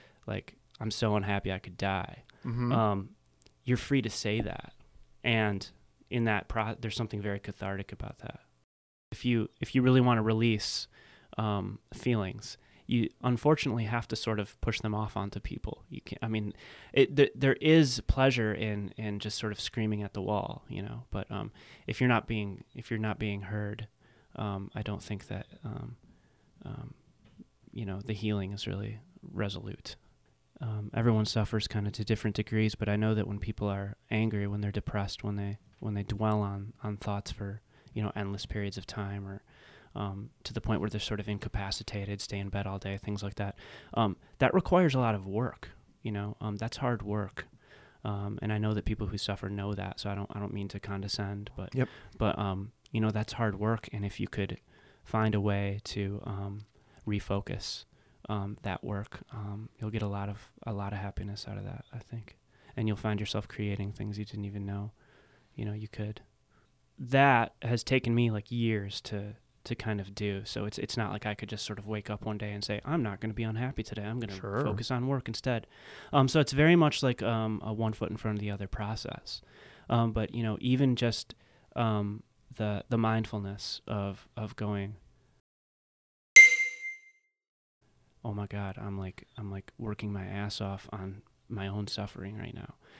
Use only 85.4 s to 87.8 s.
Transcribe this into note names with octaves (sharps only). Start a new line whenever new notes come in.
C7